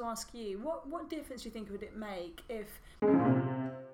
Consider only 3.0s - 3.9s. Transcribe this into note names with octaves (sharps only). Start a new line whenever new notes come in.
G#3
F#2
F3
A#2
C3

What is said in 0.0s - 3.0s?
ask you, what what difference do you think would it make if